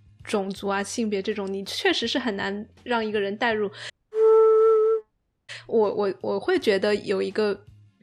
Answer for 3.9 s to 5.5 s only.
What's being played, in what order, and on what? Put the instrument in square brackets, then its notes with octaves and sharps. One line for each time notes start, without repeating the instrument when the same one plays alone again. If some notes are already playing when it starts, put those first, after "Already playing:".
[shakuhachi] A4